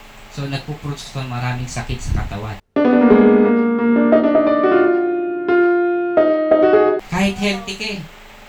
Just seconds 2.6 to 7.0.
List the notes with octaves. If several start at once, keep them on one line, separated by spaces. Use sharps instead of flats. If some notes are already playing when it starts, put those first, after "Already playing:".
D4
B3
D4
A#3
G#3
A#3
A#3
D4
D#4
D4
D#4
D5
F#4
F4
F4
D#4
D#4
F#4
G#4